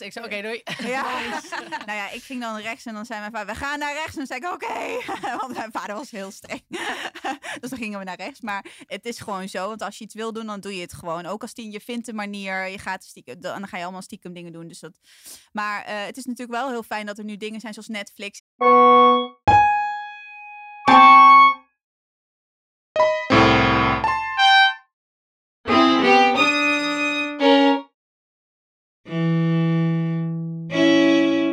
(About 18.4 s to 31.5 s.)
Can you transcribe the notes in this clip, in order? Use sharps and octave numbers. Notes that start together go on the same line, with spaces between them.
B3 C#6
G#5
C4 A5 C#6
D#5 B5
C2 A2 C4
A5 C6
G5
C4 E4 G#4
B3 G4
D4 D#6
C#4 A#4
E3
C#4 E4